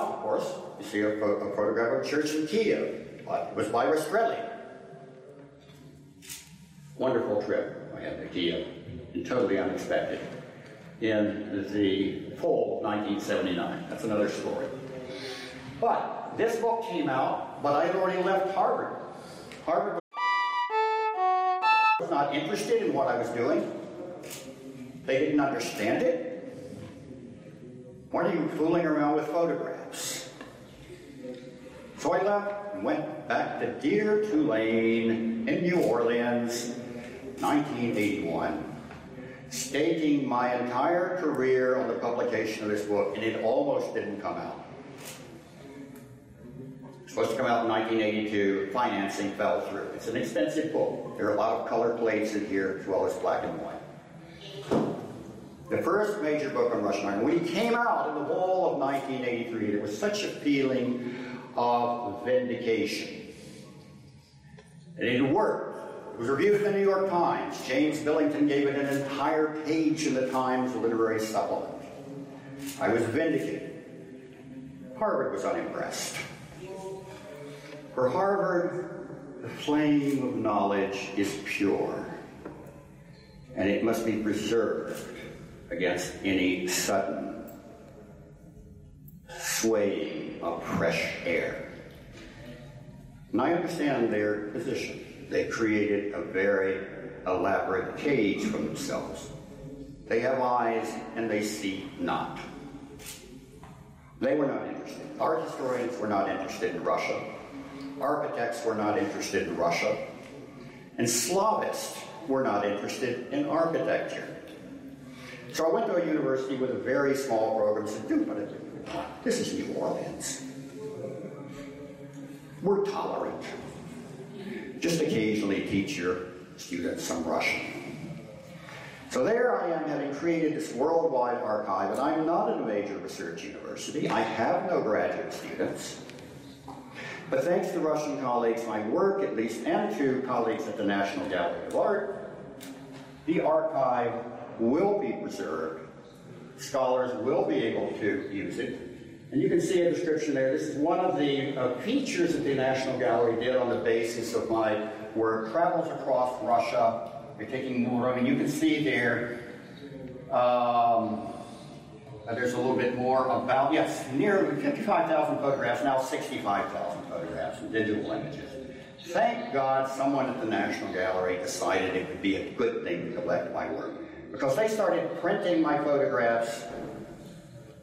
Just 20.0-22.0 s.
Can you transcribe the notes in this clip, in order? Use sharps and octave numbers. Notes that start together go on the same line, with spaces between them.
B5 D6
A4
F#4
A5 E6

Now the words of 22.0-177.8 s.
was not interested in what I was doing. They didn't understand it. Why are you fooling around with photographs? So and went back to dear Tulane in New Orleans, 1981, staking my entire career on the publication of this book, and it almost didn't come out. It was supposed to come out in 1982. Financing fell through. It's an expensive book. There are a lot of color plates in here as well as black and white. The first major book on Russian art. When it came out in the fall of 1983, there was such a feeling of vindication. And it worked. It was reviewed in the New York Times. James Billington gave it an entire page in the Times literary supplement. I was vindicated. Harvard was unimpressed. For Harvard, the flame of knowledge is pure, and it must be preserved against any sudden swaying of fresh air. And I understand their position. They created a very elaborate cage for themselves. They have eyes and they see not. They were not interested. Art historians were not interested in Russia. Architects were not interested in Russia. And Slavists were not interested in architecture. So I went to a university with a very small program said, do what this is New Orleans. We're tolerant. Just occasionally teach your students some Russian. So there I am having created this worldwide archive, and I'm not in a major research university. I have no graduate students. But thanks to Russian colleagues, my work at least, and to colleagues at the National Gallery of Art, the archive will be preserved scholars will be able to use it. And you can see a description there. This is one of the uh, features that the National Gallery did on the basis of my work. Travels across Russia. You're taking more room, and you can see there. Um, uh, there's a little bit more about, yes, nearly 55,000 photographs, now 65,000 photographs and digital images. Thank God someone at the National Gallery decided it would be a good thing to collect my work because they started printing my photographs